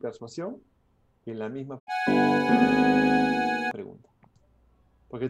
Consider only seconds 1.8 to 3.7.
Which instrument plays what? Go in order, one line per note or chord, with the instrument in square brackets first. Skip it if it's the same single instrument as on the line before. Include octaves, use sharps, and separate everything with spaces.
[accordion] F#5 G#5
[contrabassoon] G1 [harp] B4
[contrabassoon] G#1 [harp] A#3 B3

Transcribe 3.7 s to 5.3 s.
pregunta. Porque